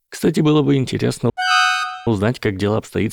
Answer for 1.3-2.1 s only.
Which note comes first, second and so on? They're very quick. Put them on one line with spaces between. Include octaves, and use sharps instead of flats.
F#5 G6 F#6 E6 D#6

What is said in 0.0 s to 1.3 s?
Кстати, было бы интересно